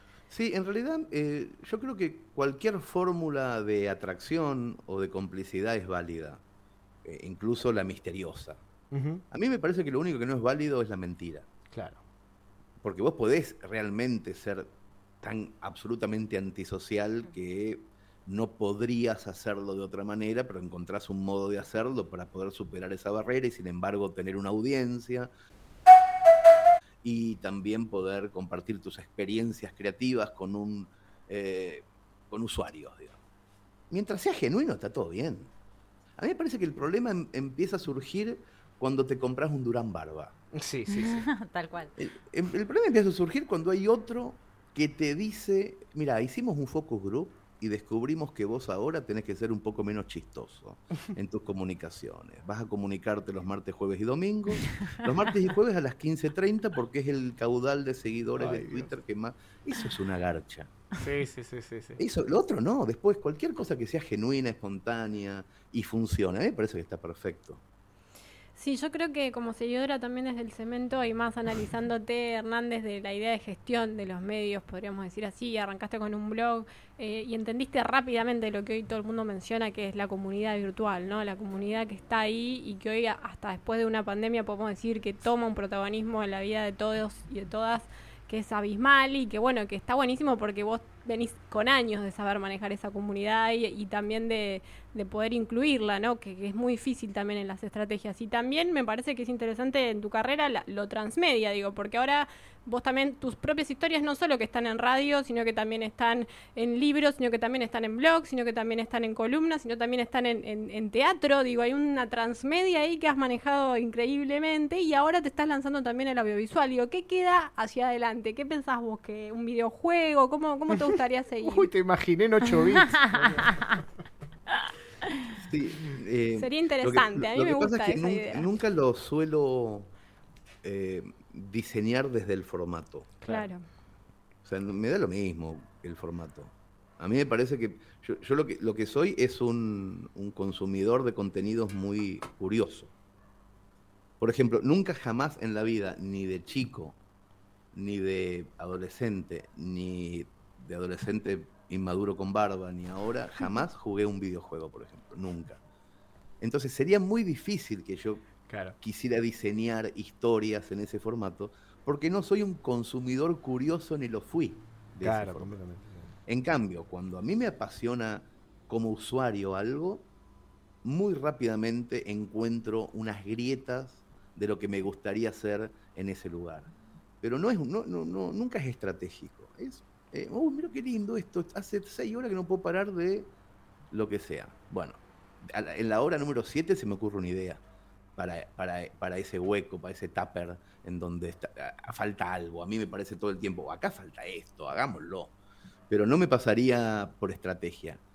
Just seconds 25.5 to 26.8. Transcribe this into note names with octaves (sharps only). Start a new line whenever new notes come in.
F#5
E5
E5
F5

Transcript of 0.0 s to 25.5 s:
Sí, en realidad eh, yo creo que cualquier fórmula de atracción o de complicidad es válida, eh, incluso la misteriosa. A mí me parece que lo único que no es válido es la mentira. Claro. Porque vos podés realmente ser tan absolutamente antisocial que no podrías hacerlo de otra manera, pero encontrás un modo de hacerlo para poder superar esa barrera y sin embargo tener una audiencia